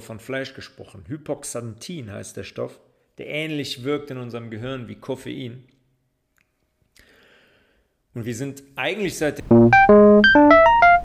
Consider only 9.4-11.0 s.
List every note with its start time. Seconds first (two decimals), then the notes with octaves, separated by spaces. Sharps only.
9.51 A#2
9.73 G5
9.89 G#3
10.24 G6
10.35 D4
10.51 E5
10.66 A#5
10.82 F5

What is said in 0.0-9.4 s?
von Fleisch gesprochen. Hypoxanthin heißt der Stoff, der ähnlich wirkt in unserem Gehirn wie Koffein. Und wir sind eigentlich seit